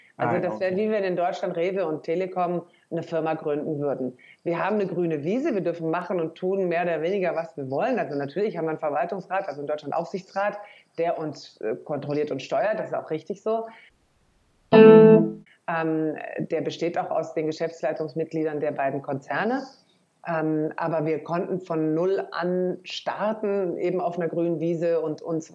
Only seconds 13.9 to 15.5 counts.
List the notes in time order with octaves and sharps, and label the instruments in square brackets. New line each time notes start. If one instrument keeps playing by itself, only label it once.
[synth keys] E3 G#3 B3 E4 A4 [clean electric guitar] A3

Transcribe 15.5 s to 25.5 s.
Ähm, der besteht auch aus den Geschäftsleitungsmitgliedern der beiden Konzerne. Ähm, aber wir konnten von null an starten, eben auf einer grünen Wiese und uns